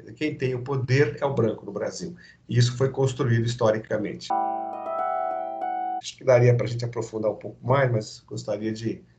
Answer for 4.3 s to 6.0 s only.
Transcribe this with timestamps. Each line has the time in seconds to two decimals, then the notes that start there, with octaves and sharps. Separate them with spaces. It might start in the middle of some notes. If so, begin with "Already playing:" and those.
Already playing: A2 G3 F#5
4.73 D#5
4.86 E5
4.98 F#5
5.31 G5
5.61 F#5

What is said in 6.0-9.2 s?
Acho que daria para a gente aprofundar um pouco mais, mas gostaria de